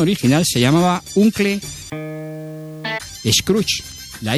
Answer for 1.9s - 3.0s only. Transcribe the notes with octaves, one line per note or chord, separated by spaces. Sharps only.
D#3
A3